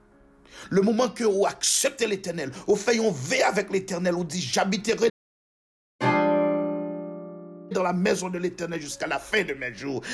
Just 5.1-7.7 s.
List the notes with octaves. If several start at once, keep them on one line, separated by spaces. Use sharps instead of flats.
F3 G3 G#3 D4 C5